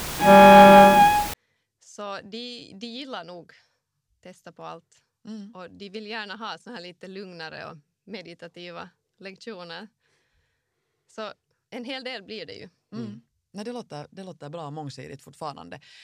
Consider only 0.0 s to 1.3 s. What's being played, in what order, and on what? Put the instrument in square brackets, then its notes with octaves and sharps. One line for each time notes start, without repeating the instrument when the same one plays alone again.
[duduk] G3 [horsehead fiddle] G#5